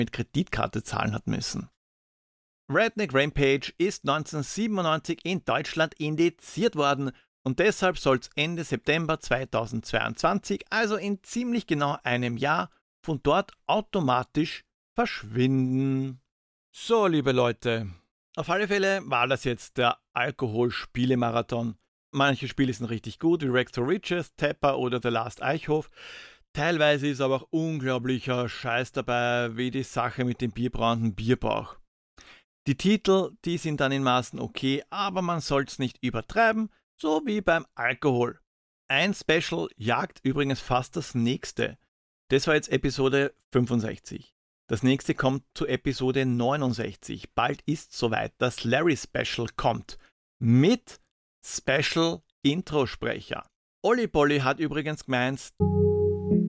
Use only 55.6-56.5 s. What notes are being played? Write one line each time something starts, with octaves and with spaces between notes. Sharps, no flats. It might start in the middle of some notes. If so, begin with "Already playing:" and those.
Already playing: F#2 D#3 F#3 G#4
F3 G#3